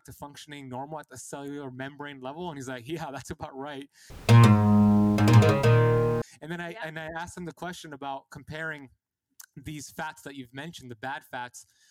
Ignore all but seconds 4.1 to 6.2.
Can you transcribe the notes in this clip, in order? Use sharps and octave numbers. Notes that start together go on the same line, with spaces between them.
A#2
G#2
G#2
A#2
G#2
D#3
C#3
A#2 D#3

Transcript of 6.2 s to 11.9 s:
And then I yeah. and I asked him the question about comparing these fats that you've mentioned, the bad fats,